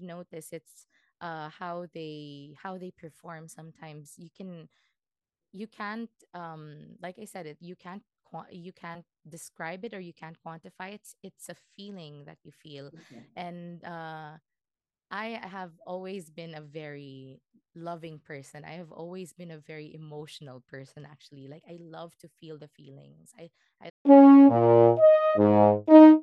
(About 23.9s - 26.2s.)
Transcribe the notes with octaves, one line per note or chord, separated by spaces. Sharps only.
C#4
A#2
D#5
G#2
D#4